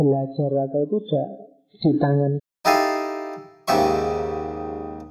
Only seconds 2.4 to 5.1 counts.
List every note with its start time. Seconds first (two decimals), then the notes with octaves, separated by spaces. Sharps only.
2.65 D#4 E4 G4 A4 F5 G#5
3.68 D#2 G#2 C#3 G4 E5 C#6